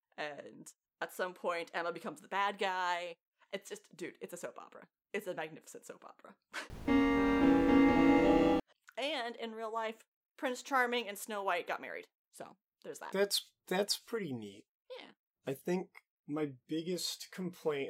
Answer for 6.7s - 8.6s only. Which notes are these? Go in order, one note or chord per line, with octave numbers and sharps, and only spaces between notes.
A#3 C#4
G3
E3 C#4
A#3 C#4
C#4
E3
D4
G3
D#4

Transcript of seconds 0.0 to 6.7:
And at some point, Emma becomes the bad guy. It's just, dude, it's a soap opera. It's a magnificent soap opera.